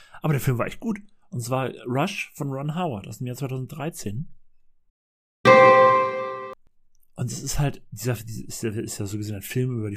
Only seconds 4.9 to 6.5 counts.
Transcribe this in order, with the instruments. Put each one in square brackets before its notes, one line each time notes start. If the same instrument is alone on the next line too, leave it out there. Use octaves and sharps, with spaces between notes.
[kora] G4 C5